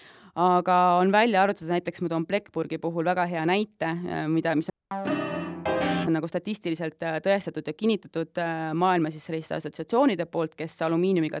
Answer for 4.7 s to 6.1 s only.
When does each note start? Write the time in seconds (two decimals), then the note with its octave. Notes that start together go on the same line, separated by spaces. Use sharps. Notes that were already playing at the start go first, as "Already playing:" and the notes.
4.91 G3
5.05 G#2 C3 E3 D4 D#5
5.31 F2 E3
5.65 D1 D#3 D#4 E4 G4 C5 D#5 G#5
5.81 F2 D4 G4 G5